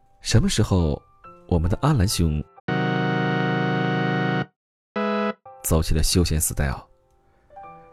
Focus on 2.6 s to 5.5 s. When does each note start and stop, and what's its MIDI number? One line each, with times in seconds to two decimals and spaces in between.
2.68 4.42 48
2.68 4.42 51
2.68 4.42 54
2.68 4.42 70
2.68 4.42 78
4.96 5.30 56
4.96 5.30 71
4.96 5.30 76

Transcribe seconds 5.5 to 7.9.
走起了休闲 style？”